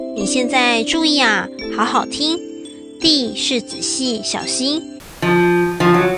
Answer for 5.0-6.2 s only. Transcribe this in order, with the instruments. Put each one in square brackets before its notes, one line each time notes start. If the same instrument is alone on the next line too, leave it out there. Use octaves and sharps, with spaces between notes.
[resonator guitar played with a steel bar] F3
F3
F#3